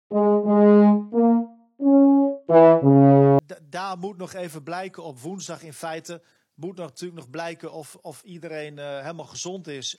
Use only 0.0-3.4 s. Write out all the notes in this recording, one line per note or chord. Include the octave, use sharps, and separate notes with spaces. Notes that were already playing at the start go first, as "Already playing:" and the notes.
G#3
G#3
A#3
C#4
E3
C#3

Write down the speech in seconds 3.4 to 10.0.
daar moet nog even blijken op woensdag in feite. Moet nog, natuurlijk nog blijken of, of iedereen helemaal gezond is.